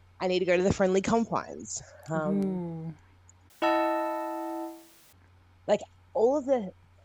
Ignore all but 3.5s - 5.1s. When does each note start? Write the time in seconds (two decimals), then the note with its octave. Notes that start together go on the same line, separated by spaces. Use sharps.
3.62 E4 D#5 F#5 A5 E6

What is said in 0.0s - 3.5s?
I need to go to the friendly confines. Um,